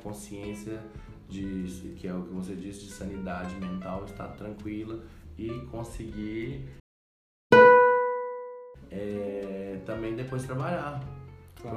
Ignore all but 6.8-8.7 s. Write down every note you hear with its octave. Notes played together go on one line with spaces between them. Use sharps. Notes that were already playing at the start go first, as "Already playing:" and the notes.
B4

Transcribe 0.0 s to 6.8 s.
consciência de que é o que você disse de sanidade mental, estar tranquila e conseguir